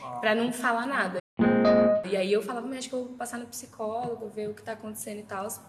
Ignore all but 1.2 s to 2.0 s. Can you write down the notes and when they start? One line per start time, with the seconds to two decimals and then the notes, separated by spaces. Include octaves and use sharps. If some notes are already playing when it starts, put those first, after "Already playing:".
1.39 A#2 G#3 C4
1.65 D#5